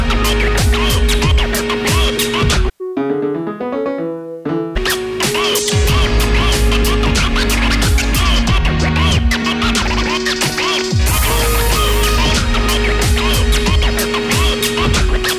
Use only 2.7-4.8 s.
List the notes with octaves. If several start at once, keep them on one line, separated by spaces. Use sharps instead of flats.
F#4
C#3 G#4
D3
D3
E3
G#3 G#4
B3 B4
C#4 A4
C#4 B4
E3 B4
D3
E3 A4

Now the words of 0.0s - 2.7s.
ク。